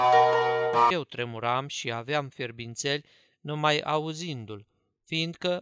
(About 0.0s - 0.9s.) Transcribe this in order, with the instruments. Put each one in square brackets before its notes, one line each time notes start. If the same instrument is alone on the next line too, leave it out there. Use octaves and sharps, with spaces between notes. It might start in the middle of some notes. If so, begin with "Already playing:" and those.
Already playing: [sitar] B2
[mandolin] A#4
A#4
[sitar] A#2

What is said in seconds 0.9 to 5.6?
eu tremuram și aveam fierbințeli numai auzindu-l, fiindcă